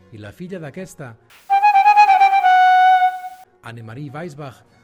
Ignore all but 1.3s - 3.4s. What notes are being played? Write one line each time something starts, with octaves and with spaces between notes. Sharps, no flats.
G5
G#5
G5
G#5
G#5
G5
F#5
G5
G5
F#5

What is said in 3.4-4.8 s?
Annemarie Weisbach,